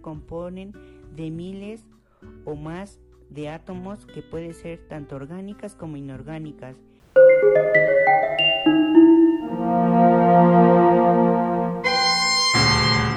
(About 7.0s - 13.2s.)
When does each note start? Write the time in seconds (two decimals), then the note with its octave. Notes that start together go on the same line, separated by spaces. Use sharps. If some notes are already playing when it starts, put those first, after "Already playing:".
7.16 C5
7.29 C7
7.42 G#4
7.55 D#5
7.75 B6
7.88 C#5
8.07 G5
8.23 E5
8.39 F7
8.66 D#4
8.95 E4
9.43 F3 A#3
11.84 B4 G5 C6
12.54 D#1 D2 C#3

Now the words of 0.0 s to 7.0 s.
componen de miles o más de átomos que pueden ser tanto orgánicas como inorgánicas